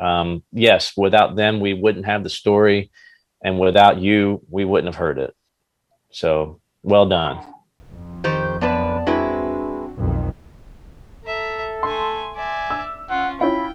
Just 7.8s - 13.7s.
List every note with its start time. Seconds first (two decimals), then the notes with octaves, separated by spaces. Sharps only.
7.92 F2
8.24 D#3 G4 C5 G6
8.61 F#2 B3 D4 B4 D5 A5
9.07 G#3 C4 D4 E4 F#4 B4
9.98 B1 F2 D#3
11.25 A4 E5 A#5
11.83 A3 G#5 C6
12.36 D5 E5 G#5
12.71 E6
13.10 C#4 F4 F#5
13.41 C#4 E4 F4 G5 B5